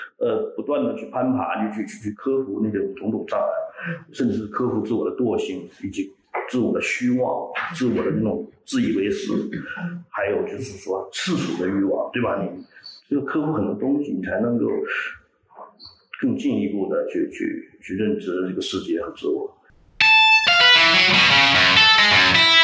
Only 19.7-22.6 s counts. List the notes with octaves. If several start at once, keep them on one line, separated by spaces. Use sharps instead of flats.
A5
F5
B4
E3
F#3
B2
C#3
F#2
A4
G#3
F#2
E4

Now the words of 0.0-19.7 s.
呃不断的去攀爬，去去去克服那种种种障碍，甚至是克服自我的惰性，以及自我的虚妄、自我的那种自以为是，还有就是说世俗的欲望，对吧？你就克服很多东西，你才能够更进一步的去去去认知这个世界和自我。